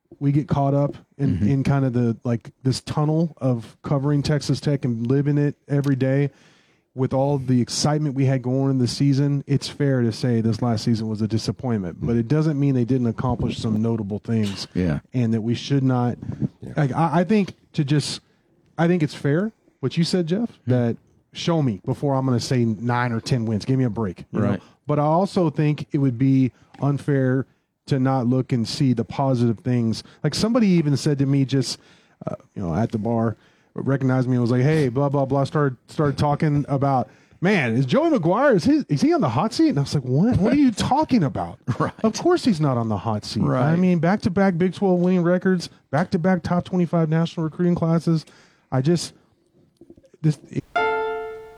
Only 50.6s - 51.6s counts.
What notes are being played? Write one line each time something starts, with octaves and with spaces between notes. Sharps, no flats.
A4 F5